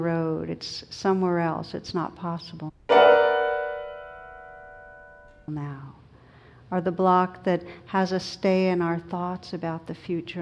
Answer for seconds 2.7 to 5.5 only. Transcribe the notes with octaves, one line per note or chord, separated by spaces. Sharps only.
A#4 B4 D5 E5 F#5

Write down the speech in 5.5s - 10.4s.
now. Or the block that has us stay in our thoughts about the future